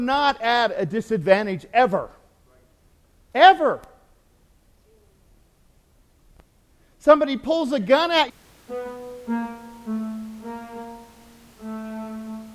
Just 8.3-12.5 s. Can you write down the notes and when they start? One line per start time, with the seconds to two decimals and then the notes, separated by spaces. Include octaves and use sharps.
8.69 B3
9.27 A#3
9.86 A3
10.43 A#3
11.59 A3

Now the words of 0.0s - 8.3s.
not at a disadvantage ever. Ever. Somebody pulls a gun at